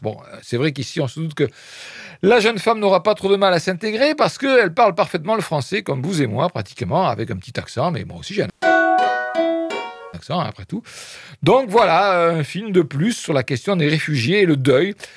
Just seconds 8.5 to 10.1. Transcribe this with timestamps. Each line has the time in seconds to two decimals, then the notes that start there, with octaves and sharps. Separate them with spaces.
8.62 E4 F#4 F#5
8.98 B4 D#5
9.35 E4
9.70 A#4 C#5